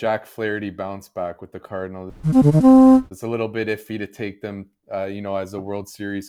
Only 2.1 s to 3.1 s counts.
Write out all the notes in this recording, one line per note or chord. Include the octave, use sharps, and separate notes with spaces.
D#3
C4
D3
D#3
C4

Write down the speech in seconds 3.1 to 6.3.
It's a little bit iffy to take them, uh, you know, as a World Series